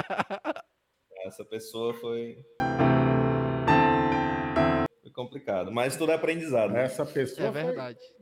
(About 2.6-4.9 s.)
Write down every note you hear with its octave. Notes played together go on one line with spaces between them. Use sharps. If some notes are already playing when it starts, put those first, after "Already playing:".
Already playing: D2 C3 E3 A3 C4 G5
D2 C3 E3 A3 C4
E2 D3 C4 A5
G5
E2 D3 C4 E5